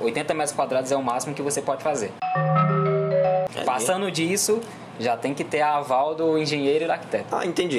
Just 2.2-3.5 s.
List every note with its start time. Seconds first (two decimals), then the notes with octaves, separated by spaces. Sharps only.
2.22 F#5
2.35 D#3
2.56 F#3
2.69 G4
2.86 D#5
3.11 C#5
3.24 F#5